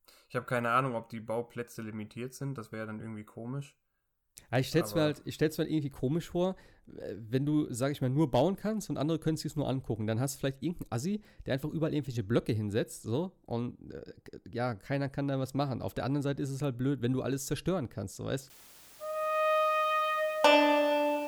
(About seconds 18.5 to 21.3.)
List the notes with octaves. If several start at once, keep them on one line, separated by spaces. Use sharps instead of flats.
D#5
D4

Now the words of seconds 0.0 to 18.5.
Ich habe keine Ahnung, ob die Bauplätze limitiert sind, das wäre dann irgendwie komisch. Ja, ich stelle es mir, halt, mir halt irgendwie komisch vor, wenn du, sag ich mal, nur bauen kannst und andere können es nur angucken. Dann hast du vielleicht irgendeinen Assi, der einfach überall irgendwelche Blöcke hinsetzt, so, und äh, ja, keiner kann da was machen. Auf der anderen Seite ist es halt blöd, wenn du alles zerstören kannst, so, weißt